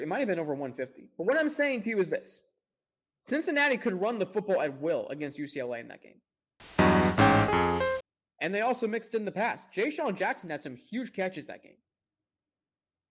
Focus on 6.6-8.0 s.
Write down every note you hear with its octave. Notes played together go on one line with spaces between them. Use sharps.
E2 G2 F#3 D#5
A1 G#2 C#4 G5
F2 G#4
C5